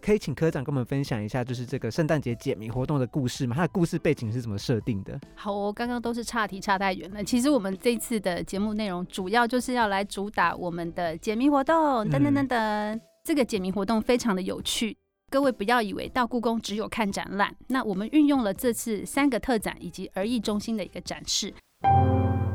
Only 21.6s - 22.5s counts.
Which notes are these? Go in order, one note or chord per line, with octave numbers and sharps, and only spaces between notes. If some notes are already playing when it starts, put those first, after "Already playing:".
F#2 A2 C3 G5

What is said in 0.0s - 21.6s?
可以请科长跟我们分享一下，就是这个圣诞节解谜活动的故事嘛？它的故事背景是怎么设定的？好哦，刚刚都是岔题岔太远了。其实我们这次的节目内容主要就是要来主打我们的解谜活动，等等等等。这个解谜活动非常的有趣。各位不要以为到故宫只有看展览，那我们运用了这次三个特展以及儿艺中心的一个展示。